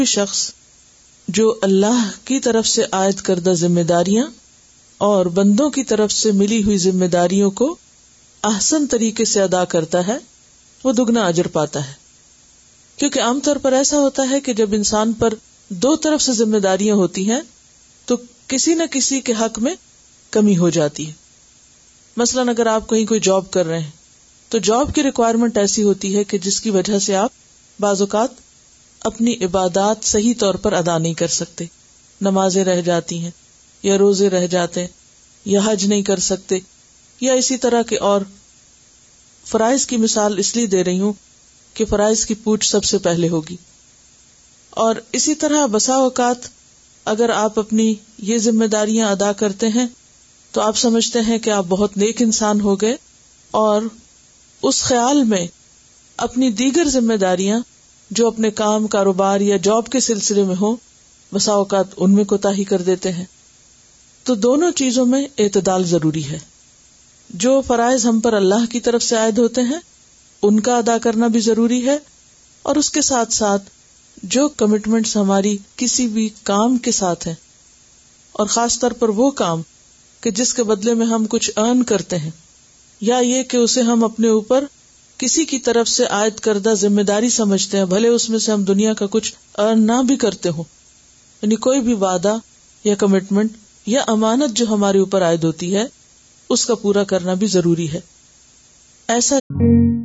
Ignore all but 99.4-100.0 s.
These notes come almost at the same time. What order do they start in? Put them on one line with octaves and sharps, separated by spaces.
C#3 F#2 A#3